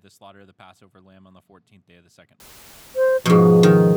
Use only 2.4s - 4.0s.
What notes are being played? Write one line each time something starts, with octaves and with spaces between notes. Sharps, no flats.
C5
G#2 B2 F3
D#3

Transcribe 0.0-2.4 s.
the slaughter of the Passover lamb on the 14th day of the second